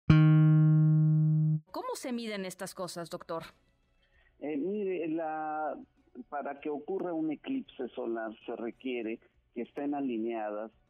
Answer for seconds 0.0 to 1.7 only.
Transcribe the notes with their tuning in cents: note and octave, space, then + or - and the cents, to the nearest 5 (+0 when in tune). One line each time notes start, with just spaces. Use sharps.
D#3 -5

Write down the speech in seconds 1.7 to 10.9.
¿Cómo se miden estas cosas, doctor? Eh, mire, la, para que ocurra un eclipse solar se requiere que estén alineadas